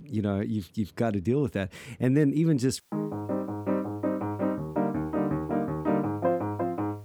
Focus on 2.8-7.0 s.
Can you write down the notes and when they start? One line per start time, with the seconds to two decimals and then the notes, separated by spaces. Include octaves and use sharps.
2.92 D#3 G#3
3.11 G#2
3.29 G3 C4 D#4
3.48 G#2
3.66 G3 C4 D#4
3.85 G#2
4.03 G3 C4 D#4
4.21 G#2
4.39 G3 C4 D#4
4.57 D#2
4.76 D3 G3 A#3 D#4
4.94 D#2
5.13 D3 G3 A#3 D#4
5.31 D#2
5.49 D3 G3 A#3 D#4
5.68 D#2
5.85 D3 G3 A#3 D#4
6.03 G#2
6.22 F3 C4 F4 C5
6.40 G#2
6.59 F3 C4 F4 C5
6.78 G#2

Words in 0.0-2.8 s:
you know, you've you've got to deal with that, and then even just